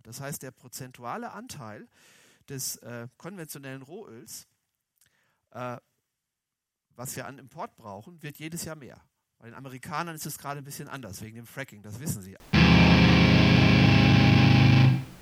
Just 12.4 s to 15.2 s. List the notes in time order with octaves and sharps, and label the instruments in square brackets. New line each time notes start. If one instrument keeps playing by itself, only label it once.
[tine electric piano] D#2 E3 F3 [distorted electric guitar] G#2 C3